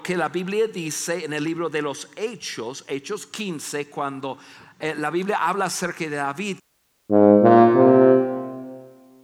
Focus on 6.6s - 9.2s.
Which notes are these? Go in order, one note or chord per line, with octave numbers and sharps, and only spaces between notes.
G#2
A#2
C3